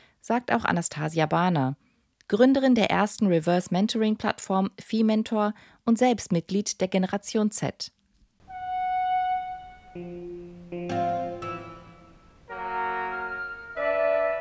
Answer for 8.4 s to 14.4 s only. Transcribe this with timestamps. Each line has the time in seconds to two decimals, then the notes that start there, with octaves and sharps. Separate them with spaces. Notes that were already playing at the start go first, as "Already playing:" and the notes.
8.50 F#5
9.95 F3
10.72 F3
10.89 C4 F4
11.42 E3 E6
12.50 F#3 A#3 A#4
13.11 F6
13.77 D4 B4 D5 E5